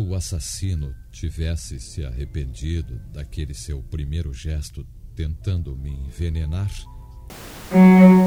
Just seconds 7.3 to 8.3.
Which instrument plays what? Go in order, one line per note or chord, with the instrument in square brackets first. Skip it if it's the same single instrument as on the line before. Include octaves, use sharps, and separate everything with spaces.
[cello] F#3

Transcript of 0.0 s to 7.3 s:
o assassino tivesse se arrependido daquele seu primeiro gesto tentando me envenenar